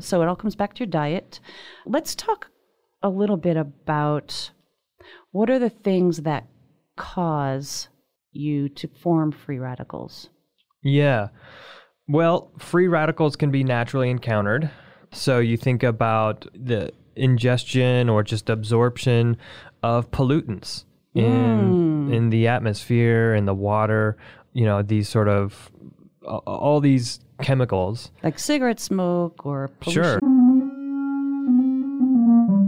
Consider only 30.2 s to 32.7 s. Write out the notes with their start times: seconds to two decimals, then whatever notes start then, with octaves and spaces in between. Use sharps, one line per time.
30.22 C#4
30.25 C4
30.37 B3
30.48 C4
30.59 C#4
31.47 B3
31.58 C4
31.82 C#4
32.00 B3
32.03 C4
32.15 A#3
32.26 A#3
32.48 G3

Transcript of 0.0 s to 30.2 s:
So it all comes back to your diet. Let's talk a little bit about what are the things that cause you to form free radicals? Yeah. Well, free radicals can be naturally encountered. So you think about the ingestion or just absorption of pollutants in mm. in the atmosphere in the water you know these sort of all these chemicals like cigarette smoke or pollution sure.